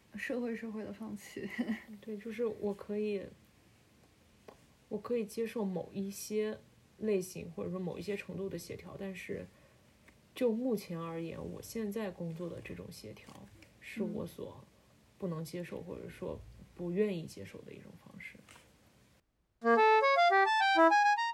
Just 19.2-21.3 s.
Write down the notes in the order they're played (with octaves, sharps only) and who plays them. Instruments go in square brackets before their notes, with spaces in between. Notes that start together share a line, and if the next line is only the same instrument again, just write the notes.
[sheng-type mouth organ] A#3
A4
C#5
F5
G4
A5
G5
E4
G#5
G#5
A#5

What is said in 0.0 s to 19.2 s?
社会社会的放弃。对，就是我可以，我可以接受某一些类型或者说某一些程度的协调，但是就目前而言，我现在工作的这种协调是嗯我所不能接受或者说不愿意接受的一种方式。